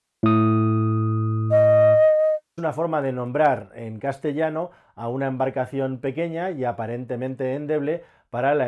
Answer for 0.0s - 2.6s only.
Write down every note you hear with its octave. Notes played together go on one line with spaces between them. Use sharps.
A2 D#6
D#5